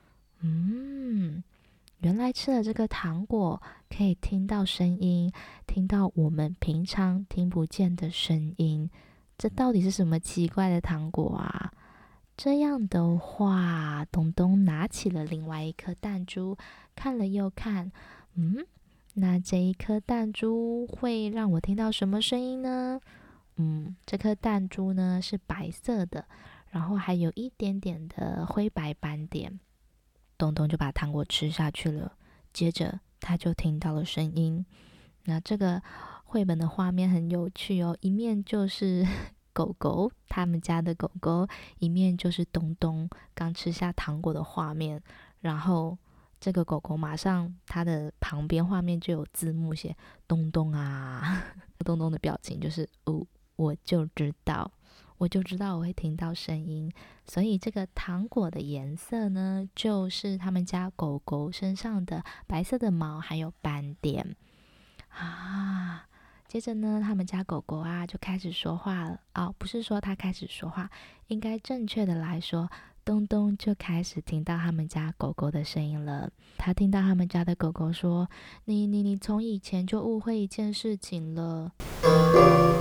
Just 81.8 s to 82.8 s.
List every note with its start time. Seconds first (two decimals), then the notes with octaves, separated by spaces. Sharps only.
82.03 D#3 E3
82.34 E2 C#3 F4 G4 D6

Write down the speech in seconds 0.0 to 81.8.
嗯，原来吃了这个糖果可以听到声音，听到我们平常听不见的声音。这到底是什么奇怪的糖果啊？这样的话，东东拿起了另外一颗弹珠，看了又看，嗯。那这一颗弹珠会让我听到什么声音呢？嗯，这颗弹珠呢是白色的，然后还有一点点的灰白斑点。东东就把糖果吃下去了，接着他就听到了声音。那这个绘本的画面很有趣哦，一面就是狗狗，他们家的狗狗，一面就是东东刚吃下糖果的画面，然后。这个狗狗马上，它的旁边画面就有字幕写“东东啊”，东东的表情就是“哦，我就知道，我就知道我会听到声音”。所以这个糖果的颜色呢，就是他们家狗狗身上的白色的毛还有斑点啊。接着呢，他们家狗狗啊就开始说话了。哦，不是说它开始说话，应该正确的来说。东东就开始听到他们家狗狗的声音了。他听到他们家的狗狗说：“你你你从以前就误会一件事情了。